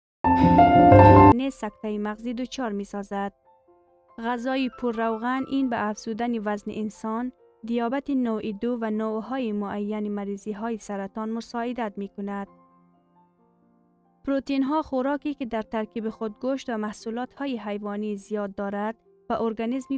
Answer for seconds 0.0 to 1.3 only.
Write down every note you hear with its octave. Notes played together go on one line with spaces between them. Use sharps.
F2 A5
F3 D4
F2 F5
F3 D4
G2 C5
A5
G3 D4
C6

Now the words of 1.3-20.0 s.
نیز سکته مغزی دچار می سازد. غذای پر روغن این به افزودن وزن انسان، دیابت نوع دو و نوعهای معین مریضی های سرطان مساعدت می کند. پروتین ها خوراکی که در ترکیب خود گوشت و محصولات های حیوانی زیاد دارد و ارگانیسمی